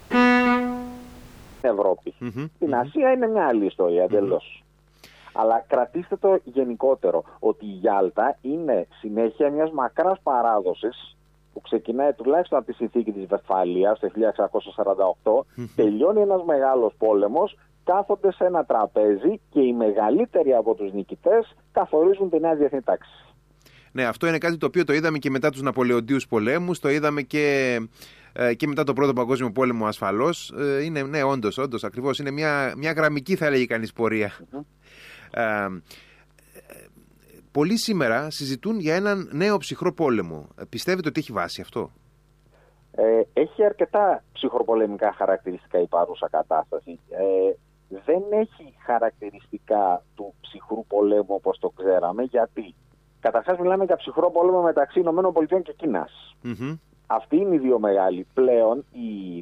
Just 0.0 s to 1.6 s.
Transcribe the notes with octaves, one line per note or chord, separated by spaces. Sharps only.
B3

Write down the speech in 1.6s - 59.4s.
Ευρωπη Στην Ασία είναι μια άλλη ιστορία εντελώς. Αλλά κρατήστε το γενικότερο, ότι η Γιάλτα είναι συνέχεια μιας μακράς παράδοσης που ξεκινάει τουλάχιστον από τη συνθήκη της Βεσφαλίας το 1648, τελειώνει ένας μεγάλος πόλεμος, κάθονται σε ένα τραπέζι και οι μεγαλύτεροι από τους νικητές καθορίζουν τη νέα διεθνή τάξη. Ναι, αυτό είναι κάτι το οποίο το είδαμε και μετά τους Ναπολεοντίους πολέμους, το είδαμε και, ε, και μετά το Πρώτο Παγκόσμιο Πόλεμο ασφαλώς. Ε, είναι, ναι, όντως, όντως, ακριβώς. Είναι μια, μια γραμμική θα έλεγε κανείς πορεία. Ε, πολλοί σήμερα συζητούν για έναν νέο ψυχρό πόλεμο. Πιστεύετε ότι έχει βάση αυτό; Ε, έχει αρκετά ψυχροπολεμικά χαρακτηριστικά η παρούσα κατάσταση. Ε, δεν έχει χαρακτηριστικά του ψυχρού πολέμου όπως το ξέραμε γιατί καταρχάς μιλάμε για ψυχρό πόλεμο μεταξύ ΗΠΑ και κινας mm Αυτή είναι οι δύο μεγάλοι. Πλέον η